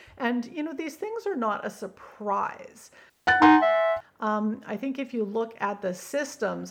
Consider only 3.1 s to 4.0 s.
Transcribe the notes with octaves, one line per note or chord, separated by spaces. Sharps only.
F#5 F#6 A6
D#4 F#5 G#5 C6
E5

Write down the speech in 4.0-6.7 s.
Um, I think if you look at the systems